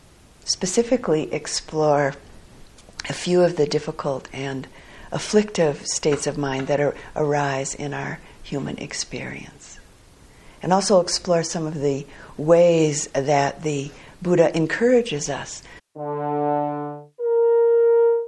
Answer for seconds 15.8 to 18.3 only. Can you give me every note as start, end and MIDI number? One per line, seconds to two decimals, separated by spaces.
15.97 17.02 50
17.20 18.22 70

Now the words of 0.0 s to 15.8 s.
specifically explore a few of the difficult and afflictive states of mind that are, arise in our human experience. And also explore some of the ways that the Buddha encourages us